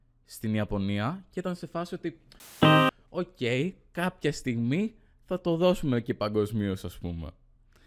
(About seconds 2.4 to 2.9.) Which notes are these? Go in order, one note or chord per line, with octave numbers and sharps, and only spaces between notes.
D#3 C4 G4 C5 D#5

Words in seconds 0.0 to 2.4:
στην Ιαπωνία και ήταν σε φάση ότι